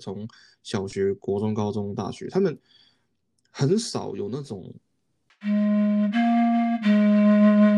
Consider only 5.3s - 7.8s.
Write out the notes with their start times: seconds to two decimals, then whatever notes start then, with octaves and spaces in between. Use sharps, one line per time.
5.43 G#3
6.12 A#3
6.83 G#3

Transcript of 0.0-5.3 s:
从小学、国中、高中、大学，他们很少有那种